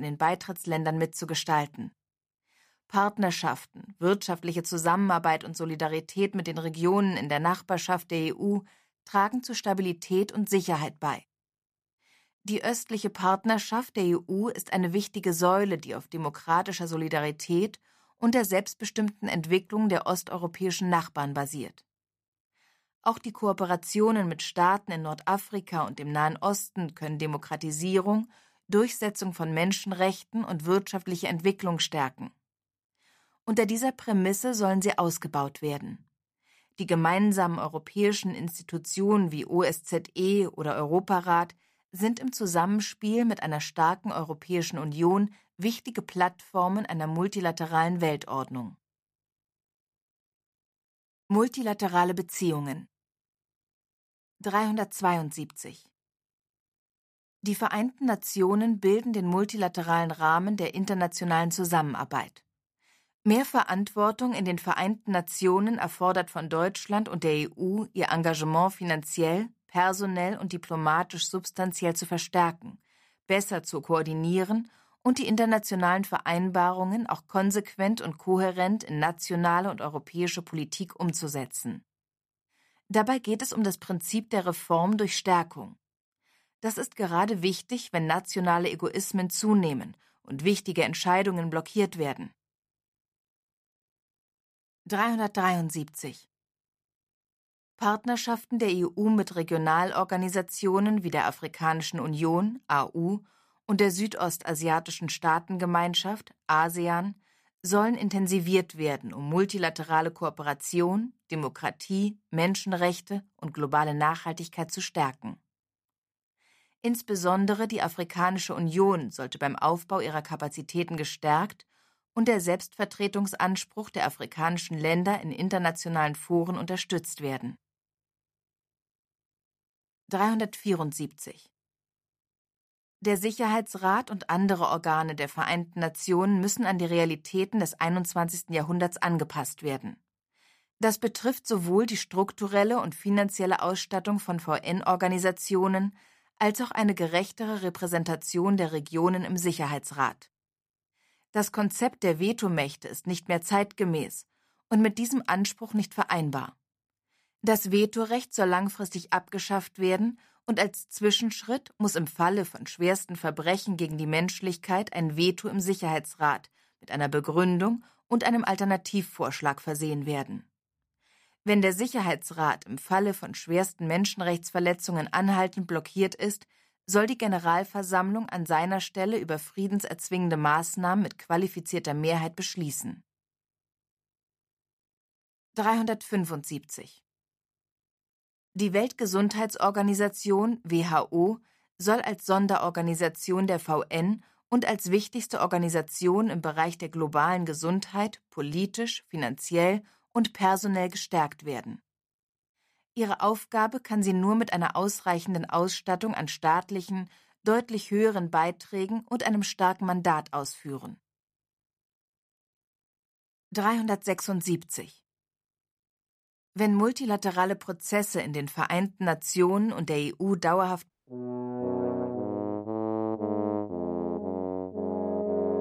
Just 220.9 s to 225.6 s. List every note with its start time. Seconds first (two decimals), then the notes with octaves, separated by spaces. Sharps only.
221.10 B2
221.62 F#2
222.14 G#2
222.66 A2
223.17 G#2 A3
223.69 F2 G#3
224.21 F#2
224.73 F#2 G#3
225.25 F#2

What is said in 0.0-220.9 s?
in den Beitrittsländern mitzugestalten. Partnerschaften, wirtschaftliche Zusammenarbeit und Solidarität mit den Regionen in der Nachbarschaft der EU tragen zu Stabilität und Sicherheit bei. Die östliche Partnerschaft der EU ist eine wichtige Säule, die auf demokratischer Solidarität und der selbstbestimmten Entwicklung der osteuropäischen Nachbarn basiert. Auch die Kooperationen mit Staaten in Nordafrika und dem Nahen Osten können Demokratisierung, Durchsetzung von Menschenrechten und wirtschaftliche Entwicklung stärken. Unter dieser Prämisse sollen sie ausgebaut werden. Die gemeinsamen europäischen Institutionen wie OSZE oder Europarat sind im Zusammenspiel mit einer starken Europäischen Union wichtige Plattformen einer multilateralen Weltordnung. Multilaterale Beziehungen 372 Die Vereinten Nationen bilden den multilateralen Rahmen der internationalen Zusammenarbeit. Mehr Verantwortung in den Vereinten Nationen erfordert von Deutschland und der EU, ihr Engagement finanziell, personell und diplomatisch substanziell zu verstärken, besser zu koordinieren und die internationalen Vereinbarungen auch konsequent und kohärent in nationale und europäische Politik umzusetzen. Dabei geht es um das Prinzip der Reform durch Stärkung. Das ist gerade wichtig, wenn nationale Egoismen zunehmen und wichtige Entscheidungen blockiert werden. 373 Partnerschaften der EU mit Regionalorganisationen wie der Afrikanischen Union AU und der Südostasiatischen Staatengemeinschaft ASEAN sollen intensiviert werden, um multilaterale Kooperation, Demokratie, Menschenrechte und globale Nachhaltigkeit zu stärken. Insbesondere die Afrikanische Union sollte beim Aufbau ihrer Kapazitäten gestärkt und der Selbstvertretungsanspruch der afrikanischen Länder in internationalen Foren unterstützt werden. 374 der Sicherheitsrat und andere Organe der Vereinten Nationen müssen an die Realitäten des 21. Jahrhunderts angepasst werden. Das betrifft sowohl die strukturelle und finanzielle Ausstattung von VN-Organisationen als auch eine gerechtere Repräsentation der Regionen im Sicherheitsrat. Das Konzept der Vetomächte ist nicht mehr zeitgemäß und mit diesem Anspruch nicht vereinbar. Das Vetorecht soll langfristig abgeschafft werden und als Zwischenschritt muss im Falle von schwersten Verbrechen gegen die Menschlichkeit ein Veto im Sicherheitsrat mit einer Begründung und einem Alternativvorschlag versehen werden. Wenn der Sicherheitsrat im Falle von schwersten Menschenrechtsverletzungen anhaltend blockiert ist, soll die Generalversammlung an seiner Stelle über friedenserzwingende Maßnahmen mit qualifizierter Mehrheit beschließen. 375 die Weltgesundheitsorganisation WHO soll als Sonderorganisation der VN und als wichtigste Organisation im Bereich der globalen Gesundheit politisch, finanziell und personell gestärkt werden. Ihre Aufgabe kann sie nur mit einer ausreichenden Ausstattung an staatlichen, deutlich höheren Beiträgen und einem starken Mandat ausführen. 376 wenn multilaterale Prozesse in den Vereinten Nationen und der EU dauerhaft